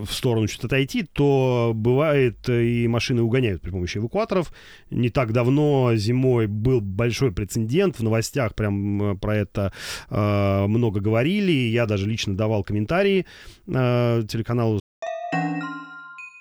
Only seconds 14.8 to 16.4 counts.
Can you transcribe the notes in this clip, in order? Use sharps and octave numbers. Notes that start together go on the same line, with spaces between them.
E5 F5
E3 C#4 D4 F#5 A#6 E7
C6 F6
D#7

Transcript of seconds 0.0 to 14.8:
в сторону чуть отойти, то бывает э, и машины угоняют при помощи эвакуаторов. Не так давно зимой был большой прецедент в новостях, прям э, про это много говорили. Я даже лично давал комментарии телеканалу